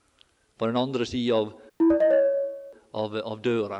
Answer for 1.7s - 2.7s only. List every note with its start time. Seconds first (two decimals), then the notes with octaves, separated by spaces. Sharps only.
1.80 E4
1.90 D5
2.00 D#5
2.11 C#5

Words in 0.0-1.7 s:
på den andre sida av,